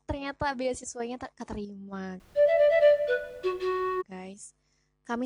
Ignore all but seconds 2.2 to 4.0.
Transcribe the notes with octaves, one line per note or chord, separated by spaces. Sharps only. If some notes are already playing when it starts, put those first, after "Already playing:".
D5
E5
D5
E5
D5
B4
F#4
F#4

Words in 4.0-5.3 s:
guys. Kami